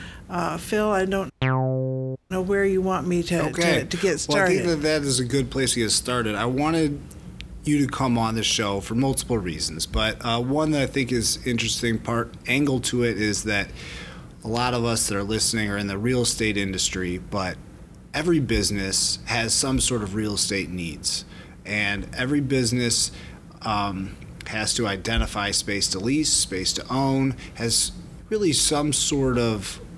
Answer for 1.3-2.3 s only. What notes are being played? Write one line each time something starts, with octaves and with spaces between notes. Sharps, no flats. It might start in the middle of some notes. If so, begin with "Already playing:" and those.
C3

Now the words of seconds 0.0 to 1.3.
uh, Phil, I don't